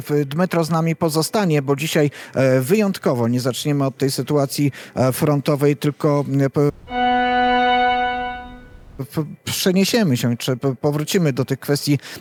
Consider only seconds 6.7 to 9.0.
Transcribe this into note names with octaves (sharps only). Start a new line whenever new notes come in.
B3 F#5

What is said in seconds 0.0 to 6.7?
Dmytro z nami pozostanie, bo dzisiaj wyjątkowo nie zaczniemy od tej sytuacji frontowej, tylko